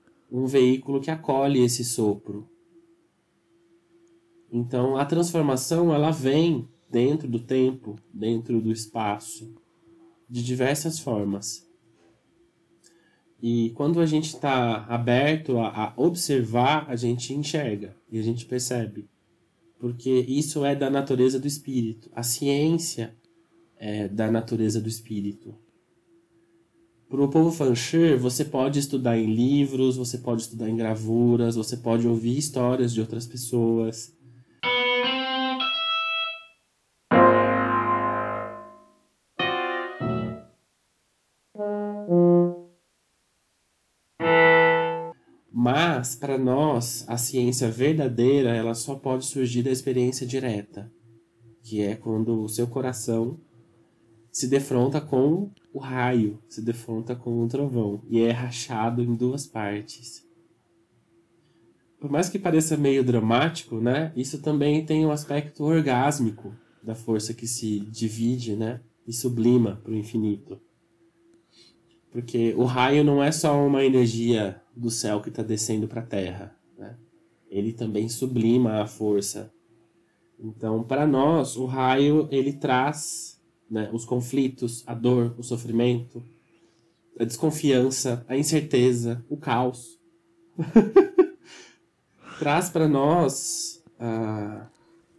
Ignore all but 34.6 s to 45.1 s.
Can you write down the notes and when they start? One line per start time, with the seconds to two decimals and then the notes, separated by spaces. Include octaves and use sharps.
34.64 B3
35.04 C4
35.61 E5
37.11 G#1 G#3 A#3 C4 F4
39.39 C4 F4 F#4 D5 D#5
40.00 E1 A2 F#3 E5
41.58 G#3
42.09 F3
44.20 E3 A4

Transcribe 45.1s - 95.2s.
Mas, para nós, a ciência verdadeira ela só pode surgir da experiência direta, que é quando o seu coração se defronta com o raio, se defronta com o trovão e é rachado em duas partes. Por mais que pareça meio dramático, né? Isso também tem um aspecto orgásmico da força que se divide, né? E sublima para o infinito. Porque o raio não é só uma energia do céu que está descendo para a terra. Né? Ele também sublima a força. Então, para nós, o raio ele traz né, os conflitos, a dor, o sofrimento, a desconfiança, a incerteza, o caos. traz para nós a,